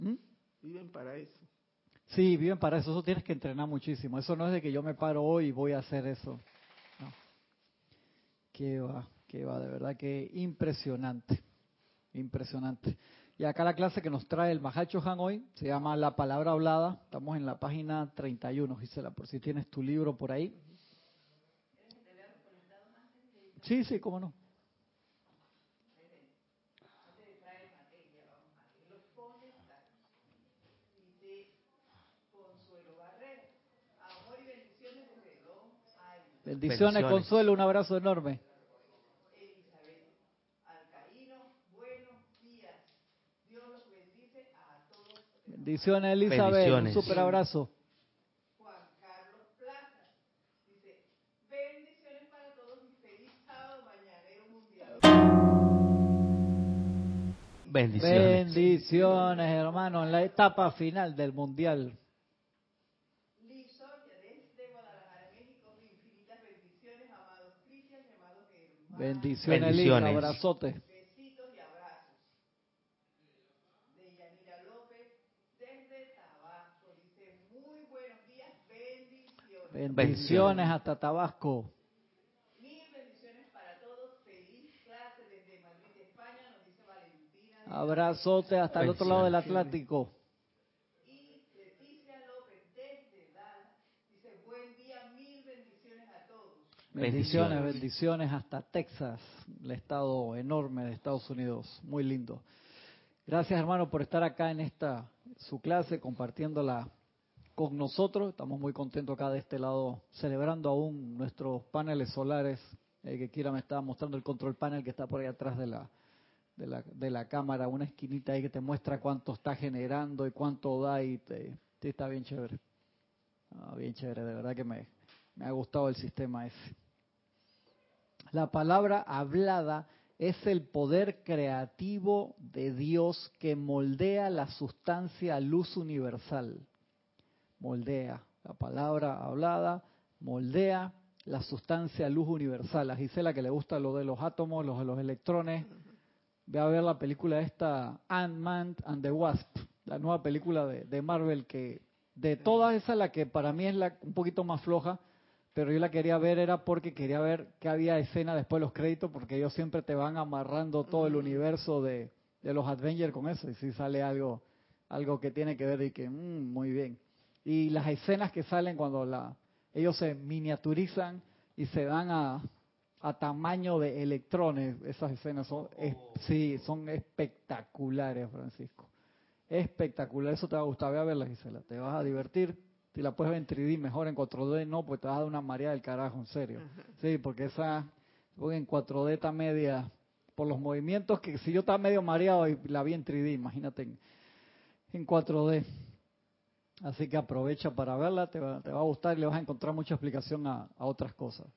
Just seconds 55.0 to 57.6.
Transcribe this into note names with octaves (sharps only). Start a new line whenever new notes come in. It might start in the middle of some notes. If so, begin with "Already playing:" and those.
F#2 F3 D#4 D#5 C6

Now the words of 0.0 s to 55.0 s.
¿Mm? Viven para eso. Sí, viven para eso. Eso tienes que entrenar muchísimo. Eso no es de que yo me paro hoy y voy a hacer eso. No. Qué va, qué va, de verdad que impresionante. Impresionante. Y acá la clase que nos trae el Mahacho Han hoy se llama La Palabra Hablada. Estamos en la página 31, Gisela, por si tienes tu libro por ahí. Sí, sí, cómo no. Bendiciones, Consuelo, un abrazo enorme. Elizabeth. Bendiciones, Elizabeth, un super abrazo. Juan Carlos Plaza dice, bendiciones para todos y feliz sábado mañanero mundial.